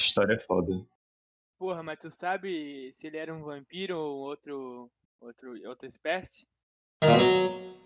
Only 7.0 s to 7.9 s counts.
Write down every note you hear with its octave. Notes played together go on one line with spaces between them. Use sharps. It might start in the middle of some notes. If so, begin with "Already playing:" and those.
D#3
A#2
B2
F#3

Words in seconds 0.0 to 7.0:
História é foda. Porra, mas tu sabe se ele era um vampiro ou outro, outro, outra espécie?